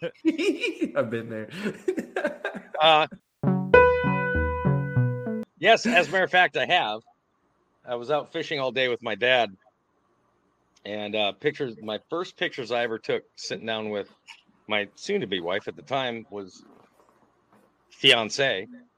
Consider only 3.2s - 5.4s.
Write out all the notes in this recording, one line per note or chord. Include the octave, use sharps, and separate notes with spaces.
C#3 F#3
D#2 B4
C#3 F#3
D#2
C#3 F#3
B2
A3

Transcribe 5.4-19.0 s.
yes, as a matter of fact, I have. I was out fishing all day with my dad, and uh, pictures. My first pictures I ever took sitting down with my soon-to-be wife at the time was fiance.